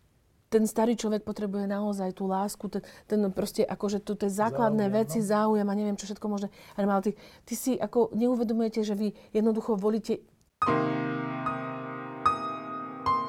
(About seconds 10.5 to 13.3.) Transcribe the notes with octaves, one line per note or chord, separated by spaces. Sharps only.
D#6
C3 D#3 A#3 C6
D#6
D#6
C6